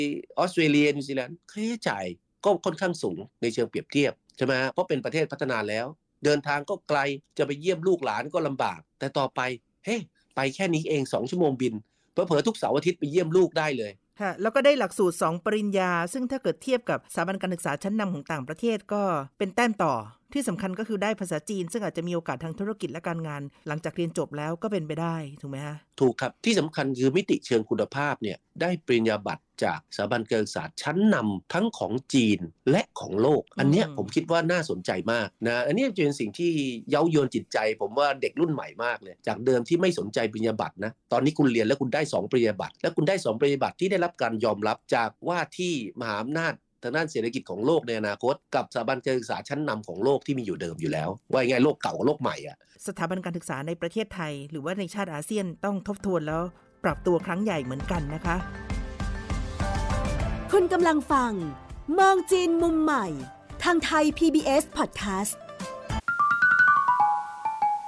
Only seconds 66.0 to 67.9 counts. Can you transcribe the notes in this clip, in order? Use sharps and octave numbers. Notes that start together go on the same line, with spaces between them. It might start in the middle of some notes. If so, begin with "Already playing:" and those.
F6
D6
F6
F#6
F6
F#6
D6
C#6
B5
G#5
A5
G#5